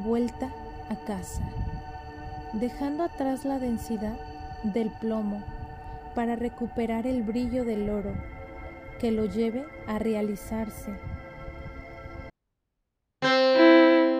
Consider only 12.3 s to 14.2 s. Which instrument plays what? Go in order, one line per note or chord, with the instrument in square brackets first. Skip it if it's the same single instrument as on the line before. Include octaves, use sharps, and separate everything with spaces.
[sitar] C4 C5
[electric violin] E4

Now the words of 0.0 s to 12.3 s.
vuelta a casa, dejando atrás la densidad del plomo para recuperar el brillo del oro que lo lleve a realizarse.